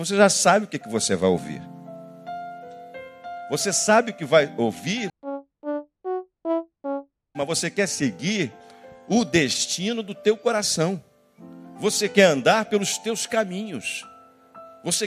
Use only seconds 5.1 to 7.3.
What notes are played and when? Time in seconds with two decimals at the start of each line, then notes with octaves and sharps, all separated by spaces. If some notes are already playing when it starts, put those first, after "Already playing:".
5.24 C#4
5.65 D4
6.05 F#4
6.45 E4
6.84 C#4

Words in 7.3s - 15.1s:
mas você quer seguir o destino do teu coração. Você quer andar pelos teus caminhos. Você